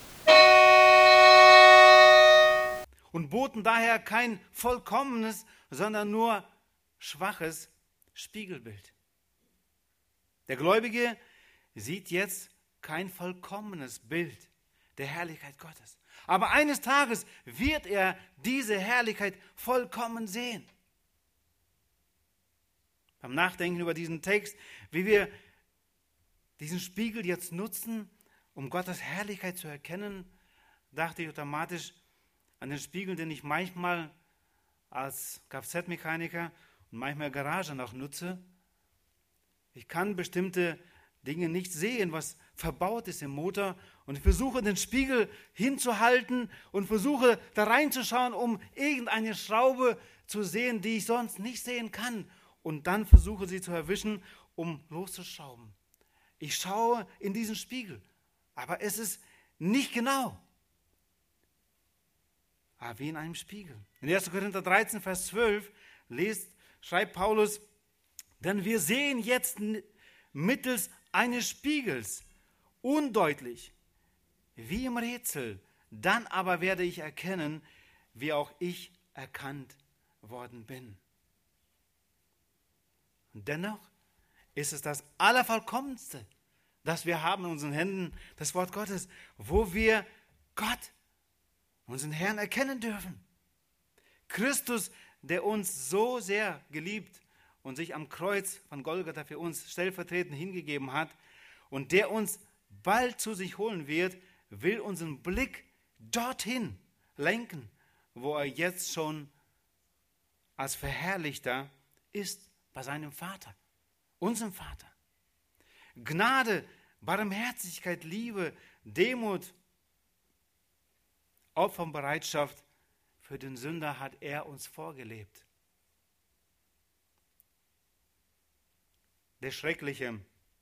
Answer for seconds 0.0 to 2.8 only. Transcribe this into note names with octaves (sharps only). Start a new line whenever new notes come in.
F#4 D#5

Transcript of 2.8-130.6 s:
und boten daher kein vollkommenes, sondern nur schwaches Spiegelbild. Der Gläubige sieht jetzt kein vollkommenes Bild der Herrlichkeit Gottes. Aber eines Tages wird er diese Herrlichkeit vollkommen sehen. Beim Nachdenken über diesen Text, wie wir diesen Spiegel jetzt nutzen, um Gottes Herrlichkeit zu erkennen, dachte ich automatisch an den Spiegel, den ich manchmal als Kfz-Mechaniker und manchmal Garage noch nutze. Ich kann bestimmte Dinge nicht sehen, was verbaut ist im Motor. Und ich versuche den Spiegel hinzuhalten und versuche da reinzuschauen, um irgendeine Schraube zu sehen, die ich sonst nicht sehen kann. Und dann versuche sie zu erwischen, um loszuschrauben. Ich schaue in diesen Spiegel, aber es ist nicht genau. Aber wie in einem Spiegel. In 1. Korinther 13, Vers 12 lest, schreibt Paulus, denn wir sehen jetzt mittels eines Spiegels undeutlich, wie im Rätsel, dann aber werde ich erkennen, wie auch ich erkannt worden bin. Und dennoch ist es das Allervollkommenste, das wir haben in unseren Händen, das Wort Gottes, wo wir Gott, unseren Herrn, erkennen dürfen. Christus, der uns so sehr geliebt und sich am Kreuz von Golgatha für uns stellvertretend hingegeben hat und der uns bald zu sich holen wird, will unseren Blick dorthin lenken, wo er jetzt schon als Verherrlichter ist bei seinem Vater, unserem Vater. Gnade, Barmherzigkeit, Liebe, Demut, Opferbereitschaft für den Sünder hat er uns vorgelebt. Der schreckliche